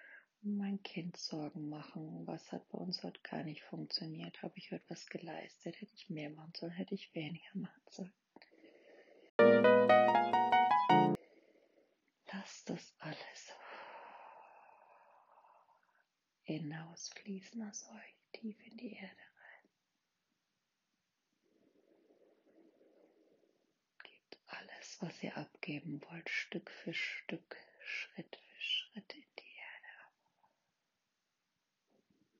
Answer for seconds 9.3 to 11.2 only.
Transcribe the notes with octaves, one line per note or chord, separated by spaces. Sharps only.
A#2 G#3 B3 A#4 D5
B4 D#5
D#5 F#5
A#5
F5 G#5
F#5 A#5
F#5 A#5
G#5 B5
D3 F3 G#3 F#5 A#5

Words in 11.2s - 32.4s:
Lass das alles hinausfließen aus euch tief in die Erde rein. Gebt alles, was ihr abgeben wollt, Stück für Stück, Schritt für Schritt in die Erde.